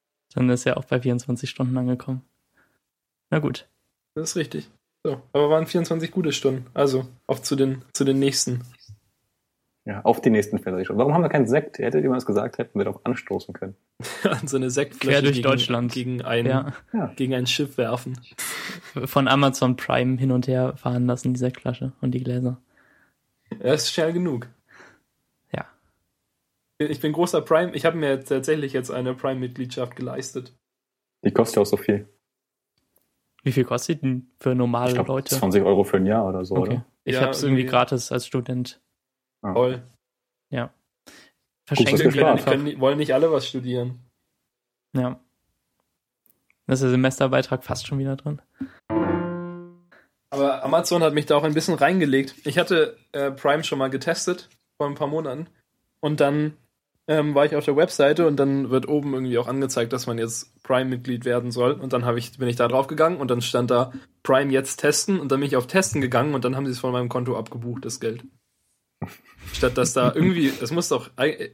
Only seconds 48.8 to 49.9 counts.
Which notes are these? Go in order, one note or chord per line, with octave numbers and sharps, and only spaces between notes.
A2
F3
G2
F3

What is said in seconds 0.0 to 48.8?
Dann ist er auch bei 24 Stunden angekommen. Na gut. Das ist richtig. So, aber waren 24 gute Stunden. Also, auf zu den, zu den nächsten. Ja, auf die nächsten Fälle. Warum haben wir keinen Sekt? Hättet ihr mal das gesagt, hätten wir darauf anstoßen können. An so eine Sektflasche Quer durch gegen, Deutschland. Gegen ein, ja. gegen ein Schiff werfen. Von Amazon Prime hin und her fahren lassen, die Sektflasche und die Gläser. Ja, ist schnell genug. Ja. Ich bin großer Prime. Ich habe mir tatsächlich jetzt eine Prime-Mitgliedschaft geleistet. Die kostet auch so viel. Wie viel kostet denn für normale glaub, Leute? 20 Euro für ein Jahr oder so, okay. oder? Ich ja, habe es irgendwie gratis als Student. Ah. Toll. Ja. Verschenken können, können, wollen nicht alle was studieren. Ja. Das ist der Semesterbeitrag fast schon wieder drin.